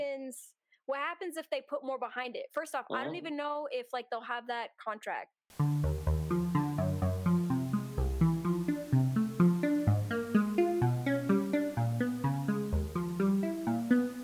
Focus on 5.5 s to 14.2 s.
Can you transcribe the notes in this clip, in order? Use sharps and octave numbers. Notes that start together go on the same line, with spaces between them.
D3
D#2
D#2
F3
D3
F#2
F#2
F3
C3
G#3
C2
E3
F3
D4
C3
A3
F3
D4
G#2
A#3
G#3
F4
B2
C#4
G3
D4
A#2
B3
C#3
G#3
D#2
F3
G3
E4
A#2
B3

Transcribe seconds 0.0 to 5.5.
happens what happens if they put more behind it? First off, I don't Uh-huh. even know if like they'll have that contract